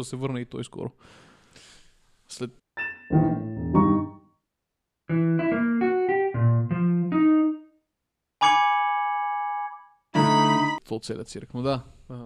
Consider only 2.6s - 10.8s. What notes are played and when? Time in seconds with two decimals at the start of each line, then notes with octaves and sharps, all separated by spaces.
2.77 A6 E7
3.10 A#1 D#3 E3
3.27 A2
3.56 E1
3.73 G2 D#3 G3 D#4 A#5 C#6
5.09 E3
5.39 E4
5.52 A#3
5.81 F#4
6.09 G4
6.34 A#2
6.71 F3
7.12 D#4
8.41 G#5 B5 D6 G#6 C#7 F#7
10.15 D3 A3 D#4 E4 B5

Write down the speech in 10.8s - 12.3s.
то целият цирк. Но да,